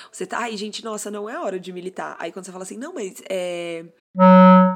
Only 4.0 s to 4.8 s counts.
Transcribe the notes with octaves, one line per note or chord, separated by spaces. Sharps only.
F#3